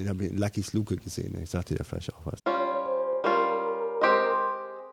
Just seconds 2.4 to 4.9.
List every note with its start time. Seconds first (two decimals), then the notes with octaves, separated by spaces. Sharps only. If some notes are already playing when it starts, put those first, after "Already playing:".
2.46 G3 C#4 F4 C#5
2.86 C5
3.24 G3 C#4 F4 A#4
4.01 G#3 C4 G4 C5 D#5